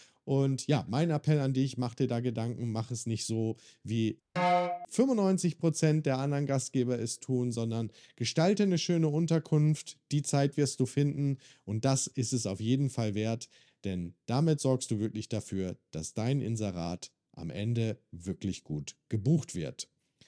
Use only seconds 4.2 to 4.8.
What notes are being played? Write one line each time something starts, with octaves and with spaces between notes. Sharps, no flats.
F3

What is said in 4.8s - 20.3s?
95% der anderen Gastgeber es tun, sondern gestalte eine schöne Unterkunft, die Zeit wirst du finden und das ist es auf jeden Fall wert, denn damit sorgst du wirklich dafür, dass dein Inserat am Ende wirklich gut gebucht wird.